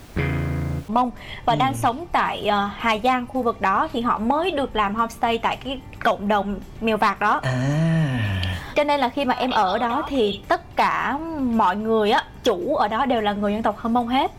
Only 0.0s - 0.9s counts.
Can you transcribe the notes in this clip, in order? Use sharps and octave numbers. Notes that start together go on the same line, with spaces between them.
E2 C#3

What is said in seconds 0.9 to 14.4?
Mông và Ừ. đang sống tại ờ, Hà Giang khu vực đó thì họ mới được làm homestay tại cái cộng đồng mèo vạc đó à cho nên là khi mà em ở đó thì tất cả mọi người á chủ ở đó đều là người dân tộc Hơ Mông hết.